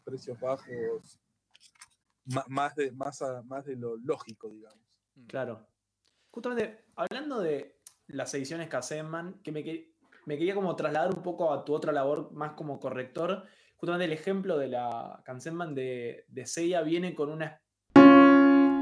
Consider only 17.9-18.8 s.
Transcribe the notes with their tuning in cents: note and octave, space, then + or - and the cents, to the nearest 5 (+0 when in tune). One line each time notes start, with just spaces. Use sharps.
C#4 +0 F4 +0